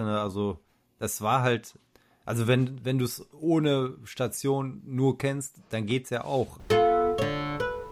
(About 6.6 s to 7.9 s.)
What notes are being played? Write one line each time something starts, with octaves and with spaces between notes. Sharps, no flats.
B3 F4 A4
D3 C#5
B4